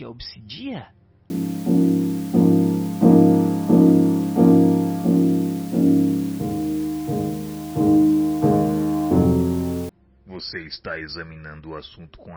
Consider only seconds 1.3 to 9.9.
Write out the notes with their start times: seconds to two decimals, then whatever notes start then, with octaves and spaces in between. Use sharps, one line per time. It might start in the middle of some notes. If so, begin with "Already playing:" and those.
Already playing: G#2 F3 A#3 C#4
1.66 G#2 F3 A#3 C#4
2.33 G#2 F3 A#3 C#4
3.01 G#2 F3 A#3 C#4
3.68 G#2 F3 A#3 C#4
4.36 G#2 F3 A#3 C#4
5.03 G#2 F3 A#3 C#4
5.72 G#2 F3 A#3 C#4
6.39 D#2 D#3 G#3
7.07 D#2 D#3 G#3
7.75 D#2 D#3 G#3
8.42 D#2 D#3 G#3
9.10 F2 C3 F#3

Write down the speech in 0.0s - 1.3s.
a obsidia?